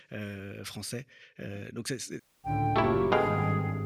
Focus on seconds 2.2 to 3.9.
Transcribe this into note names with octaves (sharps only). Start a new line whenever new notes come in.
C#2 A2 D3 G5
F#1 F#3 A3 A#3 E4 F4 G4 C#6
G#1 G2 B2 G#3 G#4 A4 F5 G5